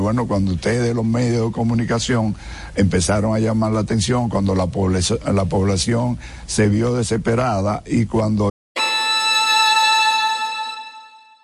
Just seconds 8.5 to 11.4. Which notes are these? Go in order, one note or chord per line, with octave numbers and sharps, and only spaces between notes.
A5 E6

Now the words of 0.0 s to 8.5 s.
Bueno, cuando ustedes de los medios de comunicación empezaron a llamar la atención, cuando la, población, la población se vio desesperada y cuando